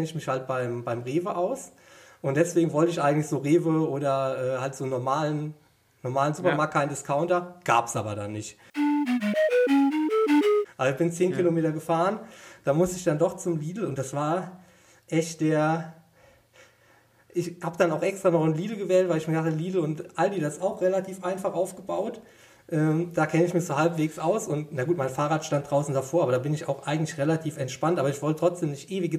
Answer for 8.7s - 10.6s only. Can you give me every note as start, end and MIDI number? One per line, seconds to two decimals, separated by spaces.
8.76 9.03 62
9.06 9.16 59
9.21 9.32 56
9.35 9.49 75
9.50 9.65 71
9.68 9.88 61
9.92 10.08 63
10.10 10.25 69
10.28 10.39 62
10.43 10.59 68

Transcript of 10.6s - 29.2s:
Also ich bin zehn Kilometer gefahren, da musste ich dann doch zum Lidl und das war echt der. Ich habe dann auch extra noch einen Lidl gewählt, weil ich mir dachte, Lidl und Aldi, das ist auch relativ einfach aufgebaut. Ähm, da kenne ich mich so halbwegs aus und na gut, mein Fahrrad stand draußen davor, aber da bin ich auch eigentlich relativ entspannt, aber ich wollte trotzdem nicht ewige